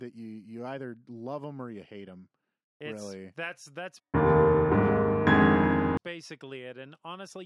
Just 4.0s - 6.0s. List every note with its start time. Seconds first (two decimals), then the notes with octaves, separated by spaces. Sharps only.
4.14 F1 D#2 D#3 A#3
4.70 G#1 G#2 G3 A#3
5.27 G1 F2 D#3 G#3 G#6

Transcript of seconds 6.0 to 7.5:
basically it. And honestly,